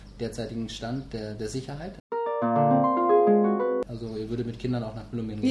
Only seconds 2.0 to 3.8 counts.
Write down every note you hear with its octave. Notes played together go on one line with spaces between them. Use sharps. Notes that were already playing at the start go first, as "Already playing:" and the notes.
A#4
D5
A#2
D3
C4
C6
F4
G#4
G#3
F#4
B4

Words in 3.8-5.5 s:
Also ihr würdet mit Kindern auch nach Kolumbien gehen?